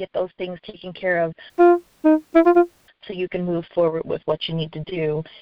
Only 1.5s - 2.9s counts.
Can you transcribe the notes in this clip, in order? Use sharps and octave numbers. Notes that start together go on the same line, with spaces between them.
F4
D#4
E4
F4
F4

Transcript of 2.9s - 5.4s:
so you can move forward with what you need to do